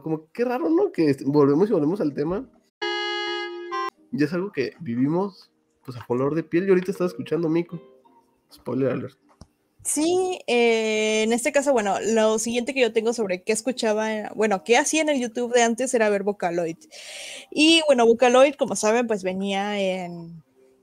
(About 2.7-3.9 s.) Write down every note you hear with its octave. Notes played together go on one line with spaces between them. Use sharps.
F4 G#4
F4
G4 C6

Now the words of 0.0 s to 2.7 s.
Como qué raro, ¿no? Que volvemos y volvemos al tema.